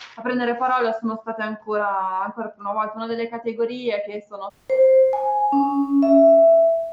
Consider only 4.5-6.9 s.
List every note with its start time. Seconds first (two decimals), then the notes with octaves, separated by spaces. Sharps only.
4.70 C5
5.13 G#5
5.52 C#4
6.03 E5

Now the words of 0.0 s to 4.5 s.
a prendere parola sono state ancora, ancora per una volta una delle categorie che sono